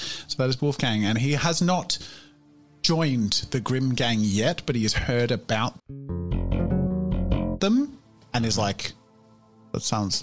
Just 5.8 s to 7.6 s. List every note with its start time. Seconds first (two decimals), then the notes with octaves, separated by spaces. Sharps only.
5.89 C#3
6.09 F2
6.30 F1
6.51 F1
6.59 F3
6.70 C#3 F#3
6.91 D#2
7.11 F1
7.31 F1